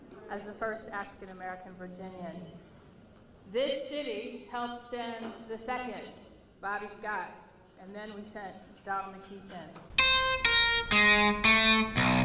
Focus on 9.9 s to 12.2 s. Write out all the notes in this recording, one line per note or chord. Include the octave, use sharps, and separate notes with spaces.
C5
A#4
G#3
A3
B1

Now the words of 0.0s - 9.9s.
as the first African American Virginian. This city helped send the second, Bobby Scott, and then we sent Donald McEachin.